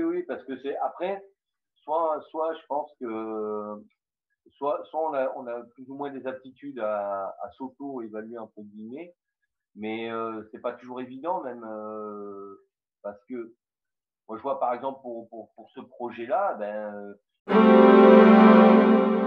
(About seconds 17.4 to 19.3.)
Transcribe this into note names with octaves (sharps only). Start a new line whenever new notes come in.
G3 A3 C4 F#4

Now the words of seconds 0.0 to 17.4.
oui, parce que c'est après, soit, soit je pense que soit, soit on, a, on a plus ou moins des aptitudes à, à s'auto-évaluer entre guillemets, mais euh, c'est pas toujours évident même parce que moi, je vois par exemple pour, pour, pour ce projet-là, ben,